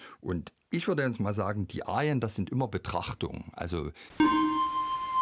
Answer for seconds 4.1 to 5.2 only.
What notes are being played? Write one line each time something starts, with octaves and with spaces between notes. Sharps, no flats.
D#4 C6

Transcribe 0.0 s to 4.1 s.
Und ich würde jetzt mal sagen, die Arien, das sind immer Betrachtungen, also